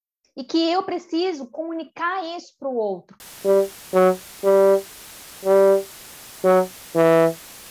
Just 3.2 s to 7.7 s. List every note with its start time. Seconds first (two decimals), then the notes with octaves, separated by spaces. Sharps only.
3.45 G3
3.94 F#3
4.44 G3
5.45 G3
6.44 F#3
6.95 E3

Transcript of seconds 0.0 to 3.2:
e que eu preciso comunicar isso para o outro.